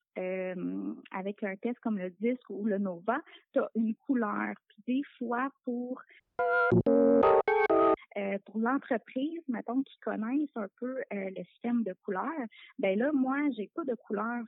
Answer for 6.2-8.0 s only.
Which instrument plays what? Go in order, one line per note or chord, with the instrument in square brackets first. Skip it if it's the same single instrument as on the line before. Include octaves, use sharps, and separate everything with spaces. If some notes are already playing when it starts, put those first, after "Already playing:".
[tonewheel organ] B4 F5
A#2 F3 F#3
A#3 C#4
G4 A4 A#4 C#5 D#5
G#4 A4 G5 C#6
E4 G4 A4 D#5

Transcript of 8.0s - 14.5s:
euh, pour l'entreprise, mettons, qui connaissent un peu le système de couleurs, ben là, moi, j'ai pas de couleur.